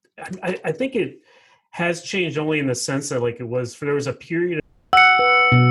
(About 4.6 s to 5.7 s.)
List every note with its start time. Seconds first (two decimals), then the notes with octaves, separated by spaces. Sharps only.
4.93 F#5 E6 C#7
5.19 B4
5.52 B2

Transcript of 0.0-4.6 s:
I, I think it has changed only in the sense that like it was for there was a period